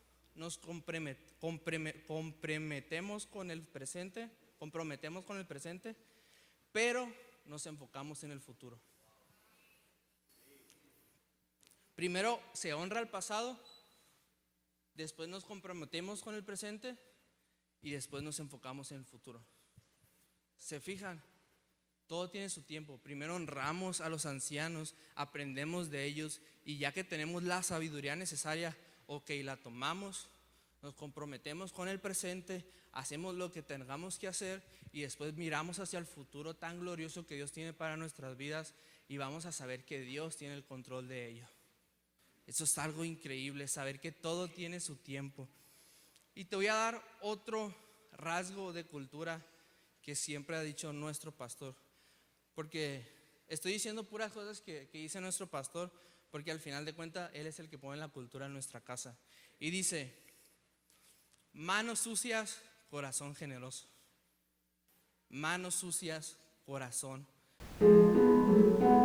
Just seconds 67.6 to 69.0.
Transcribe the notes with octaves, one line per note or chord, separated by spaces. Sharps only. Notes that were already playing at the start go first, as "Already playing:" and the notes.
F3 G#3 G#4
G#3 B3 G#4
F#3 A3 G#4
G#3 B3 F#5